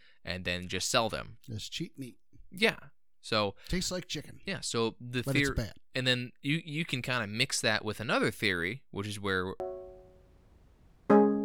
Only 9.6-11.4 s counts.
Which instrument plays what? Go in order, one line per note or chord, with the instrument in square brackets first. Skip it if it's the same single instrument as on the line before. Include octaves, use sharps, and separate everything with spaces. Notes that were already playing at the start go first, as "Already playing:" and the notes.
Already playing: [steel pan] F#4 C#5 E5
G#3 C#4 G#4 D#5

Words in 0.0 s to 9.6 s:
and then just sell them. It's cheap meat. Yeah. So Tastes like chicken, yeah. So the but theory, and then you you can kind of mix that with another theory, which is where